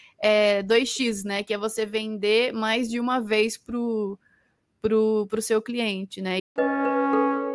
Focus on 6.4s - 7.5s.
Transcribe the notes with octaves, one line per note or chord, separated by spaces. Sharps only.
C#4 B4 D#5
B4
A4